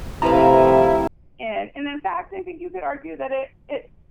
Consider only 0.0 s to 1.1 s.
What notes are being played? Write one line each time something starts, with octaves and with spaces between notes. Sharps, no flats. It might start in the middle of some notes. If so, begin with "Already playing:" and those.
C3 F3 G3 A3 E4 B4 F5 A#5